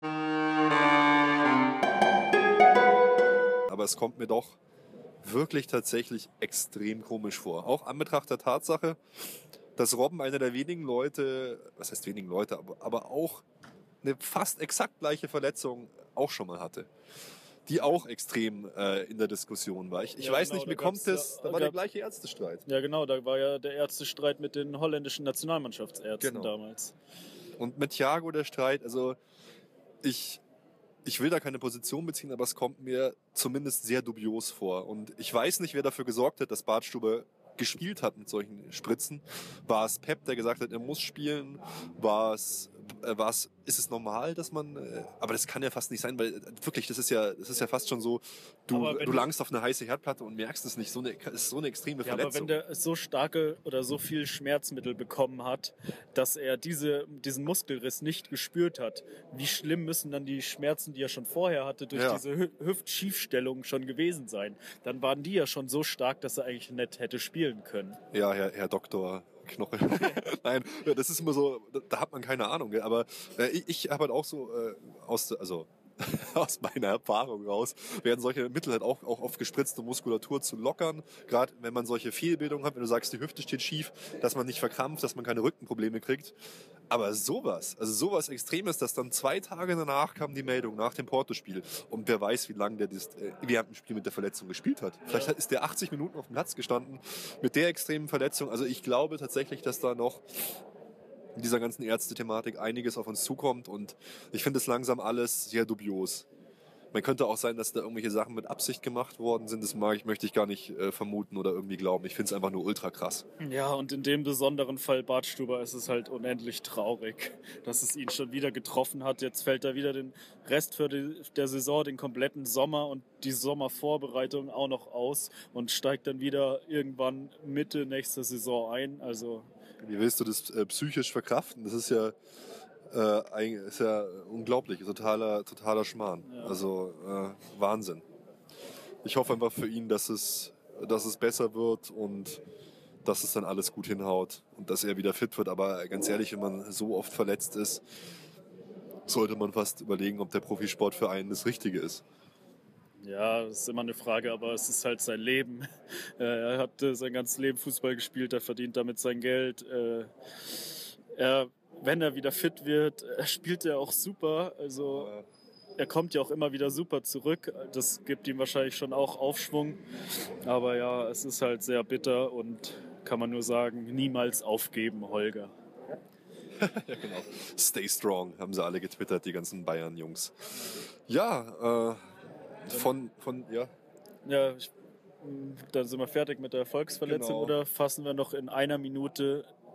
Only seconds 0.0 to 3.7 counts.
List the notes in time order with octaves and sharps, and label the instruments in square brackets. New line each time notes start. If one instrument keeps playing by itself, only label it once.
[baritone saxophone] D#3
D3
C3
[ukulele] G5
G5
G#4
F#5
B4
B4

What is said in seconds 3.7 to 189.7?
aber es kommt mir doch wirklich tatsächlich extrem komisch vor. Auch an Betracht der Tatsache, dass Robben einer der wenigen Leute, was heißt wenigen Leute, aber, aber auch eine fast exakt gleiche Verletzung auch schon mal hatte. Die auch extrem äh, in der Diskussion war. Ich, ich ja, weiß genau, nicht, mir kommt es, da, da war der gleiche Ärztestreit. Ja, genau, da war ja der Ärztestreit mit den holländischen Nationalmannschaftsärzten genau. damals. Und mit Thiago der Streit, also ich, ich will da keine Position beziehen, aber es kommt mir zumindest sehr dubios vor. Und ich weiß nicht, wer dafür gesorgt hat, dass Bartstube gespielt hat mit solchen Spritzen. War es Pep, der gesagt hat, er muss spielen? War es äh, war es, ist es normal, dass man, äh, aber das kann ja fast nicht sein, weil äh, wirklich, das ist ja, das ist ja fast schon so, du, du langst auf eine heiße Herdplatte und merkst es nicht, so eine, ist so eine extreme Ja, aber Verletzung. wenn der so starke oder so viel Schmerzmittel bekommen hat, dass er diese, diesen Muskelriss nicht gespürt hat, wie schlimm müssen dann die Schmerzen, die er schon vorher hatte, durch Ja. diese Hü Hüftschiefstellung schon gewesen sein? Dann waren die ja schon so stark, dass er eigentlich nicht hätte spielen können. Ja, Herr, Herr Doktor Knoche. Nein, das ist immer so, da, hat man keine Ahnung. Gell? Aber äh, ich, ich habe halt auch so äh, aus, also aus meiner Erfahrung raus, werden solche Mittel halt auch, auch oft gespritzt, um Muskulatur zu lockern. Gerade wenn man solche Fehlbildungen hat, wenn du sagst, die Hüfte steht schief, dass man nicht verkrampft, dass man keine Rückenprobleme kriegt. Aber sowas, also sowas Extremes, dass dann zwei Tage danach kam die Meldung nach dem Porto-Spiel und wer weiß, wie lange der das, äh, während dem Spiel mit der Verletzung gespielt hat. Vielleicht hat- ist der 80 Minuten auf dem Platz gestanden mit der extremen Verletzung. Also ich glaube tatsächlich, dass da noch in dieser ganzen Ärzte-Thematik einiges auf uns zukommt und ich finde es langsam alles sehr dubios. Man könnte auch sein, dass da irgendwelche Sachen mit Absicht gemacht worden sind. Das mag ich, möchte ich gar nicht äh, vermuten oder irgendwie glauben. Ich finde es einfach nur ultra krass. Ja, und in dem besonderen Fall Bartstuber ist es halt unendlich traurig, dass es ihn schon wieder getroffen hat. Jetzt fällt er wieder den Rest für die, der Saison, den kompletten Sommer und die Sommervorbereitung auch noch aus und steigt dann wieder irgendwann Mitte nächster Saison ein. Also Wie willst du das äh, psychisch verkraften? Das ist ja, äh, ist ja unglaublich, totaler, totaler Schmarrn. Also äh, Wahnsinn. Ich hoffe einfach für ihn, dass es, dass es besser wird und dass es dann alles gut hinhaut und dass er wieder fit wird. Aber ganz ehrlich, wenn man so oft verletzt ist, sollte man fast überlegen, ob der Profisport für einen das Richtige ist. Ja, das ist immer eine Frage, aber es ist halt sein Leben. Äh, Er hat äh, sein ganzes Leben Fußball gespielt, er verdient damit sein Geld. Er, wenn er wieder fit wird, äh, spielt er auch super. Also er kommt ja auch immer wieder super zurück. Das gibt ihm wahrscheinlich schon auch Aufschwung. Aber ja, es ist halt sehr bitter und kann man nur sagen, niemals aufgeben, Holger. Stay strong, haben sie alle getwittert, die ganzen Bayern-Jungs. Ja, äh, von, von, ja. Ja, ich, dann sind wir fertig mit der Volksverletzung Genau. oder fassen wir noch in einer Minute